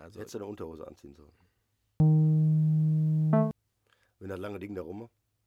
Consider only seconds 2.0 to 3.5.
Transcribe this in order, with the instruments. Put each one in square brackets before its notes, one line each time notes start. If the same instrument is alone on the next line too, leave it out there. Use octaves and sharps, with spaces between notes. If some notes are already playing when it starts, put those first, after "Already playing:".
Already playing: [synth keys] D#3
A3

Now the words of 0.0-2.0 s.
Also, Hättest du eine Unterhose anziehen sollen.